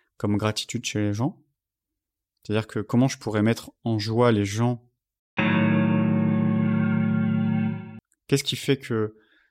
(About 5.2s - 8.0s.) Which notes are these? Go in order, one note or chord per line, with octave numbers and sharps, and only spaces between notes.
A2 D#3 F#3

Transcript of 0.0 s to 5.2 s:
comme gratitude chez les gens, c'est-à-dire que comment je pourrais mettre en joie les gens?